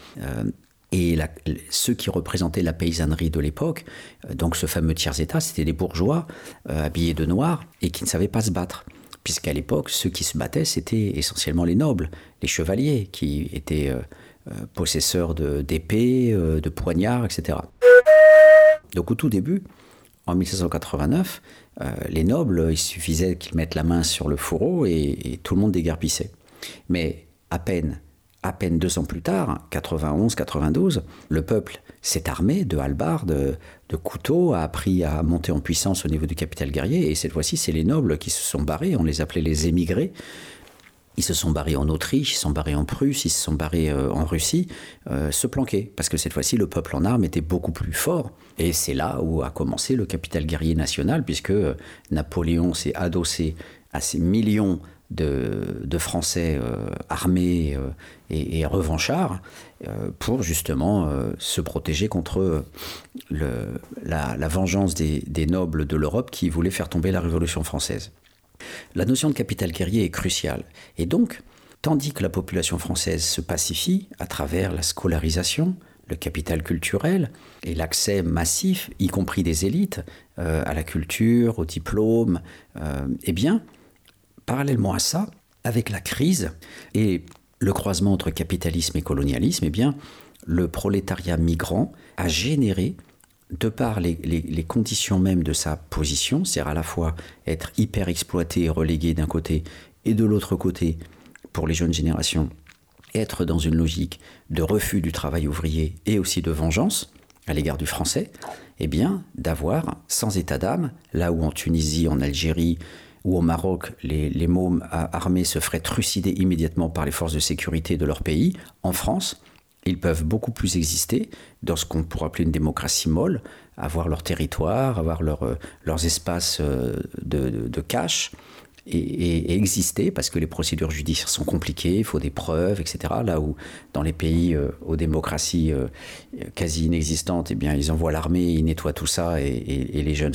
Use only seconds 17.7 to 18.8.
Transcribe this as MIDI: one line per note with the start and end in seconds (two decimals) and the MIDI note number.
17.83 17.99 71
18.07 18.69 75